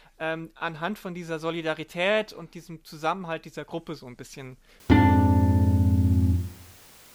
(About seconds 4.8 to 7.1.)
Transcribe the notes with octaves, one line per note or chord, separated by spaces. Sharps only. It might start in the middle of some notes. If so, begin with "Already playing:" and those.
F2 G#2 D4